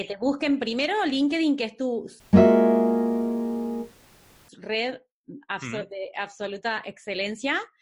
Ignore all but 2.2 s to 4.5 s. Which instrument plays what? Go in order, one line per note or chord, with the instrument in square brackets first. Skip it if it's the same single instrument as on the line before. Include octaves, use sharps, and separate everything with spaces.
[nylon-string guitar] G#3 A#3 F4 F#4 E5